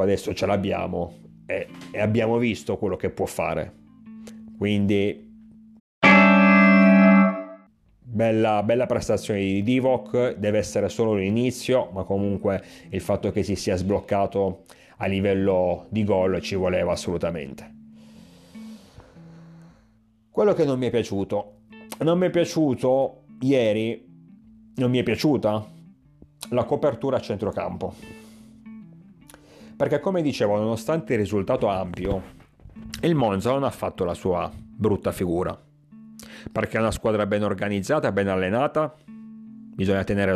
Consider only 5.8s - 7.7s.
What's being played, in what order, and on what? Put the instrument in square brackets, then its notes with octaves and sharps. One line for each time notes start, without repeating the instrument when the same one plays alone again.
[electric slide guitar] G3 C#4 D4 [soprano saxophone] E5